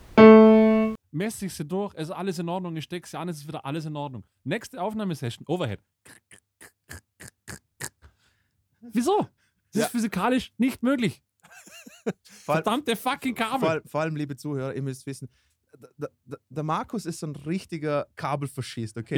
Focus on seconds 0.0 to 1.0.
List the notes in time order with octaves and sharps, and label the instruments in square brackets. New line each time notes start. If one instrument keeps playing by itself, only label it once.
[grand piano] A3